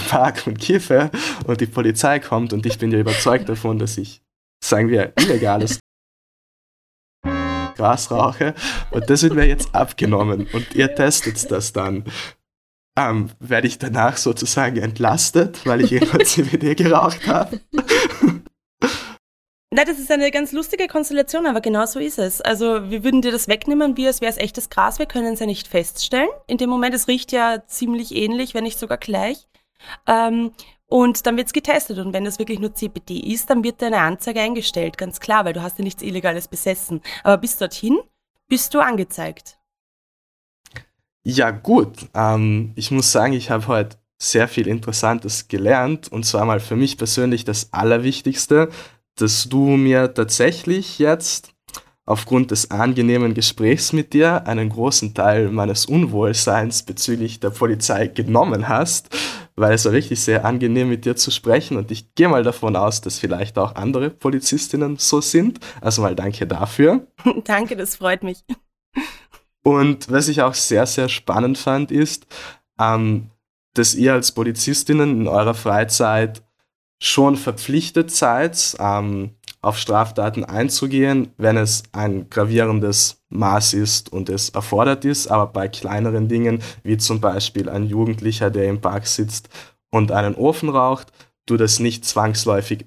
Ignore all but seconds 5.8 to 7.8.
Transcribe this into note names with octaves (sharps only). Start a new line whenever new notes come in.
E2 C4 C#4 C#5